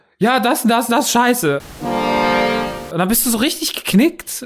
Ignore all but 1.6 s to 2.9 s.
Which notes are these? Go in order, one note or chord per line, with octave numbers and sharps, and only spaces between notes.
D3 F3 G3 A#3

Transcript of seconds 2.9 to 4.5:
Und dann bist du so richtig geknickt.